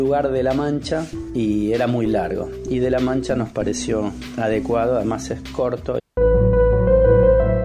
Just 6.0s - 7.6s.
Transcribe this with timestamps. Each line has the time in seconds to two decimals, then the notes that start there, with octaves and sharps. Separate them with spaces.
6.17 A1 B4
6.34 A2 F#3
6.53 A1 B4
6.70 A2 F#3
6.87 A1 C5
7.05 A2 F#3 B4
7.22 A1 C5
7.40 A2 F#3 E5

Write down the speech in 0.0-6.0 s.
lugar de La Mancha y era muy largo. Y de La Mancha nos pareció adecuado, además es corto